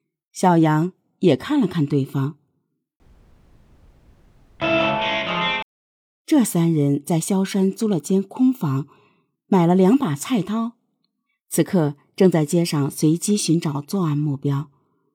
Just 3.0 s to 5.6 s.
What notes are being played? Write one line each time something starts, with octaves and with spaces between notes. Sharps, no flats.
C#2 E4 A4 F5
C#3 E3 A3
G#3 C#4
F3 G#3 A3 D#5
C4